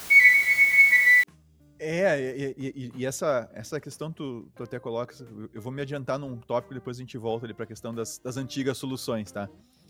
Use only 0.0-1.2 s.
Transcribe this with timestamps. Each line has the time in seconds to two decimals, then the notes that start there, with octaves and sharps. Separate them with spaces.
0.10 C#7
0.20 B6
0.49 C#7
0.77 C#7
0.91 B6
1.06 B6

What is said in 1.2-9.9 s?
É, e, e, e, essa, essa questão tu, tu até coloca, eu vou me adiantar num tópico, depois a gente volta ali para a questão das, das antigas soluções, tá?